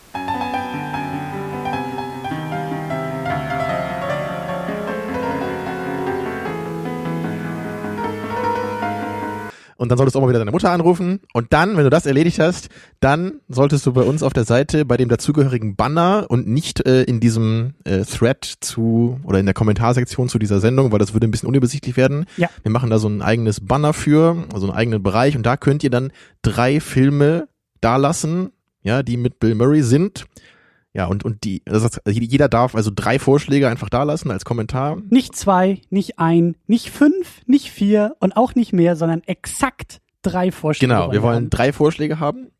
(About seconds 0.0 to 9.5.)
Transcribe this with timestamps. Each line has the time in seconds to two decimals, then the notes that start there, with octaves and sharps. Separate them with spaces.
0.14 F#2 G#5
0.28 A5
0.34 B3
0.41 G#5
0.54 B3 G5
0.74 D3
0.93 F#2 G#5
1.13 D3
1.33 G3
1.53 B3
1.65 G5
1.73 C3 G#5
1.92 C3
1.98 G#5
2.12 C3
2.24 G5
2.31 D#3
2.51 G3 F5
2.71 D#3
2.90 C3 E5
3.11 C3
3.26 F5
3.30 D2 E5
3.50 C3 F5
3.60 E5
3.69 F3 D#5
3.89 F3
4.02 C#5
4.09 D2 D5
4.29 F3
4.48 F3 C#5
4.68 G#3
4.87 A3 C5
5.08 F2
5.14 B4
5.23 A#4
5.27 C#3 B4
5.41 F#4
5.47 F2
5.66 F2 F#4
5.86 C#3
5.98 F#4
6.06 F2 G4
6.26 A3
6.45 E3 G#4
6.66 E3
6.85 B3
7.05 E3
7.24 G#2
7.44 E3
7.64 G#3
7.84 G#2
7.98 A#4
8.04 G#2 A4
8.24 A3
8.30 A#4
8.36 B4
8.43 G#2 A#4
8.55 B4
8.63 G#2
8.82 G#2 F5
9.02 G#2
9.22 G#2